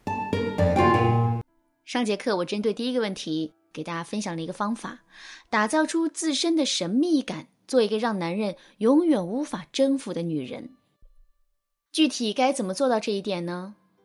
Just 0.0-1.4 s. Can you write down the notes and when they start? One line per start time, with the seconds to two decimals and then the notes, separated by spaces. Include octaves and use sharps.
0.07 A5
0.33 A#4
0.58 F2 D5
0.76 C#3 F4 F#4 G5
0.94 A#2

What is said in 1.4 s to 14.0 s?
上节课我针对第一个问题，给大家分享了一个方法：打造出自身的神秘感，做一个让男人永远无法征服的女人。具体该怎么做到这一点呢？